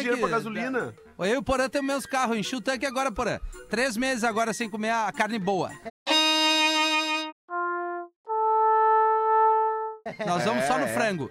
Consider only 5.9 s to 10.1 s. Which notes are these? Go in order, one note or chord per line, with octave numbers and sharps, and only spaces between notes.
D#4 D#6
F4
A4